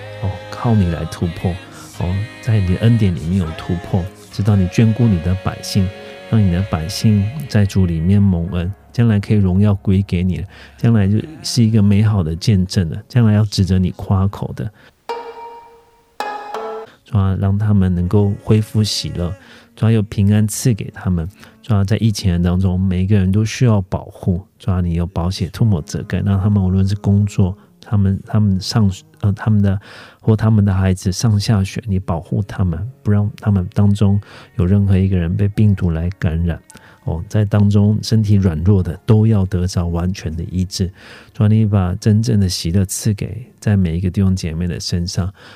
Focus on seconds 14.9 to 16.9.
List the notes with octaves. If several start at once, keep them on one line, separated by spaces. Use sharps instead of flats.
A#4
G#4
A3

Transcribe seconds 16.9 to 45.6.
主要让他们能够恢复喜乐。主要有平安赐给他们，主要在疫情当中，每一个人都需要保护。主要你有保险、涂抹遮盖，让他们无论是工作，他们他们上呃他们的或他们的孩子上下学，你保护他们，不让他们当中有任何一个人被病毒来感染。哦，在当中身体软弱的都要得着完全的医治。主要你把真正的喜乐赐给在每一个弟兄姐妹的身上，